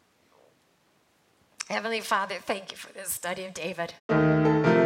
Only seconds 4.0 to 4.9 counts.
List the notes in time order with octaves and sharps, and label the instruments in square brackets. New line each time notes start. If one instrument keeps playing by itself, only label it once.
[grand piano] D#2 D#3 A3 D#4
A4
C3 F3 A3 A#4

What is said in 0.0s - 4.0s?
Heavenly Father, thank you for this study of David.